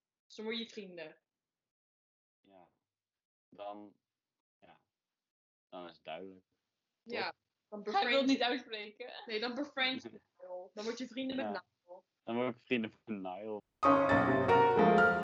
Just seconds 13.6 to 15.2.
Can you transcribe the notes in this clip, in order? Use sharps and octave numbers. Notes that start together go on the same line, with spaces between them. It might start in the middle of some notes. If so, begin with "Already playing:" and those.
G#1 C#4 C#6 D#6
B1 C#4 A6
C3
F#4 A#4
F3 G#3 A3
F6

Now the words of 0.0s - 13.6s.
Dus dan word je vrienden. ja. Dan, ja. Dan is het duidelijk. Ja. Dan Ga ik wil het befriend. niet uitspreken. Nee, dan befriend je. Dan word je vrienden met. Niall. Dan word ik vrienden met Niall.